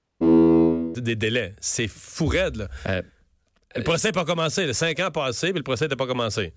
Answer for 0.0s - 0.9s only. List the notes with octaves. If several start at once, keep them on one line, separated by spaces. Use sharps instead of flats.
E2